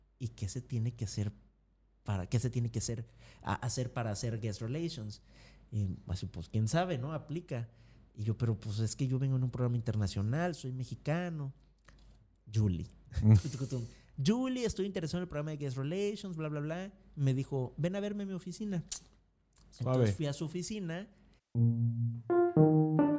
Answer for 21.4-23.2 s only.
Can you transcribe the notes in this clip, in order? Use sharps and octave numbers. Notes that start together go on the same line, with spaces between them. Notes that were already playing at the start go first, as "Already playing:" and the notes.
A#2
F4
D#3
D4